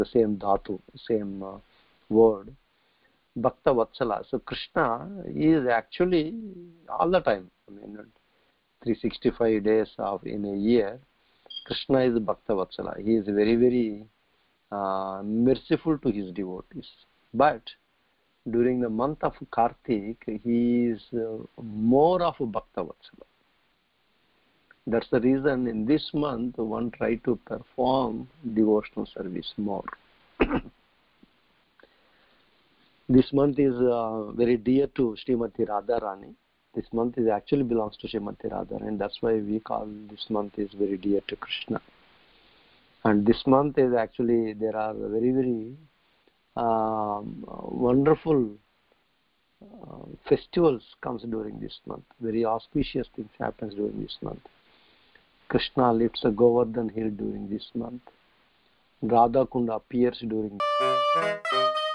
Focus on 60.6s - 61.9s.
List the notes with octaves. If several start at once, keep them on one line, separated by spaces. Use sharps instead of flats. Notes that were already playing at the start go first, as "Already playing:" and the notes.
Already playing: D5
C3
E3 G#3
E5
C3 D#5
D#5